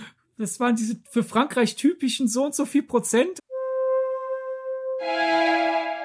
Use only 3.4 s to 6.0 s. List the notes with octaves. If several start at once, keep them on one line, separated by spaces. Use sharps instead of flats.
C5
E4 F5 G#5
D5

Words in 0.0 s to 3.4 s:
das waren diese für Frankreich typischen so und so viel Prozent.